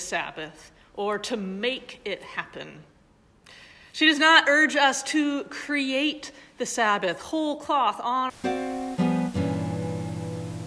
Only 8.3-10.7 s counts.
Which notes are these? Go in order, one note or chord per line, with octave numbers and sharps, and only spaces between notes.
C4 F#4 C5 D5 F5 F#5
F3 G3 B3 G4 B4 G#5
G2 A#2 E3 C#4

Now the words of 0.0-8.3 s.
Sabbath or to make it happen. She does not urge us to create the Sabbath whole cloth on